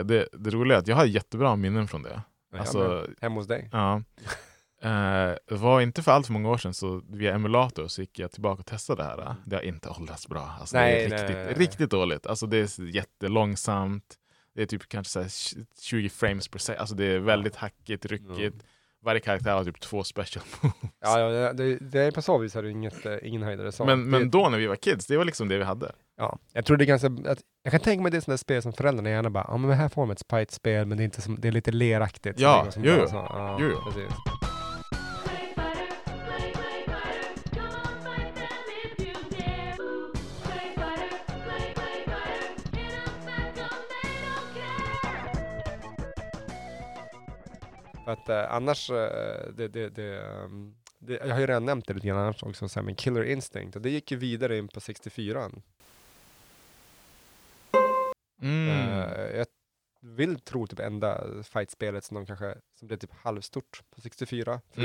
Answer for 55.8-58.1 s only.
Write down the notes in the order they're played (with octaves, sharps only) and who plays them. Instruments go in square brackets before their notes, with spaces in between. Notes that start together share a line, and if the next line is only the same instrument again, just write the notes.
[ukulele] C5